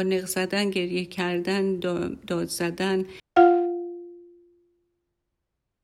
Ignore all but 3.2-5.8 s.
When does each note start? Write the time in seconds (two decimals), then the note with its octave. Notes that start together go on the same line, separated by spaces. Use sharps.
3.36 F4 F5 F#5